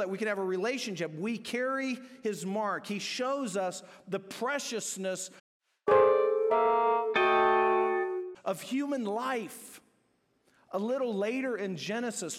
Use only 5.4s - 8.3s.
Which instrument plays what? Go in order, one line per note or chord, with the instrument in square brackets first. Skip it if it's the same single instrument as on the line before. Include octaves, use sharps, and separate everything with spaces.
[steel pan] G#4 C5 [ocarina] A4 [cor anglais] D5
[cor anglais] A#3 [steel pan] E5
[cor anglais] A3 [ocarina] F#4 [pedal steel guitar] A4 D#5 G5